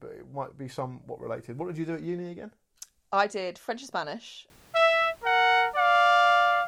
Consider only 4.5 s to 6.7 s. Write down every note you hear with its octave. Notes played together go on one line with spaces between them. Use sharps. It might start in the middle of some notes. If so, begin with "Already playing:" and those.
E5
A#4 F#5
D5 F5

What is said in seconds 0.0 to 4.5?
but it might be somewhat related. What did you do at uni again? I did French and Spanish,